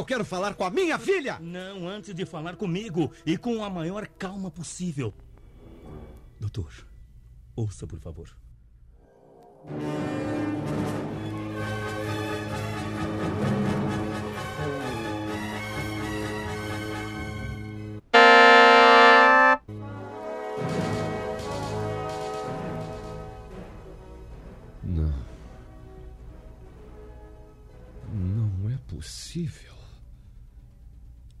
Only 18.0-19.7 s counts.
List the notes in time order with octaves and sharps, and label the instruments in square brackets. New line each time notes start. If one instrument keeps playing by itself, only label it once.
[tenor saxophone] A#3 [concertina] C4 D5 A5